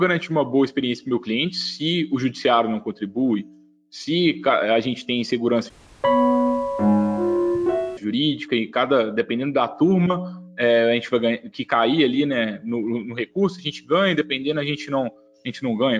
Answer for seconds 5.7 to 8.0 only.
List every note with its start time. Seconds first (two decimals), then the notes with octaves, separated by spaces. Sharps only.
6.04 B3 C#5 B5
6.79 G#2 G#5
7.16 F4
7.66 F#4 E5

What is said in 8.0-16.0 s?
jurídica e cada, dependendo da turma, é, a gente vai ganhar, que cair ali, né, no, no recurso, a gente ganha, dependendo a gente não a gente não ganha?